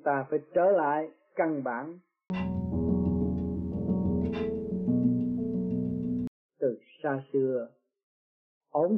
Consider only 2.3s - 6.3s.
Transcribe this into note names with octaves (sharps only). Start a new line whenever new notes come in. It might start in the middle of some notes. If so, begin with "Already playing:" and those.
Already playing: F#3
E1
E1
E2
F#3
E2
C#3
C#3
E2
E1
F#3
E2
A3
A3
A3
F#3
B2
B2
B2
A3
F#3
B2
A3
B2